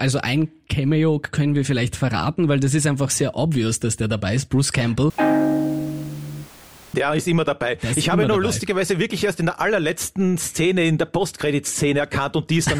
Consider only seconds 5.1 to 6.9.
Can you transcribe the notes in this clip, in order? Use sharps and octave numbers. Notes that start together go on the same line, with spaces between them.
D2 C4 D#4 D#5 G#5